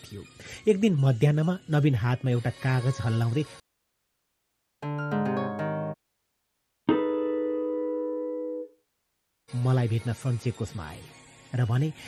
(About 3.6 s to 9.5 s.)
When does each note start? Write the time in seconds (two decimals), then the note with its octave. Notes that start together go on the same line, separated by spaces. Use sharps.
4.82 D3
4.98 F6
5.11 G#2
5.25 C3
5.37 C#5
5.59 D#3
6.89 D#4 G#4 A4 B4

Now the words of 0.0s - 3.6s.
थियो। एक दिन मध्याहमा नवीन हातमा एउटा कागज हल्लाउँदै